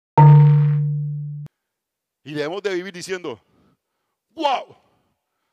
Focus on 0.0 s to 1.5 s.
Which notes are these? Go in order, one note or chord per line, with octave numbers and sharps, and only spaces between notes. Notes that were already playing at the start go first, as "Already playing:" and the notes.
D3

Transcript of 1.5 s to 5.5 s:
Y debemos de vivir diciendo, wow.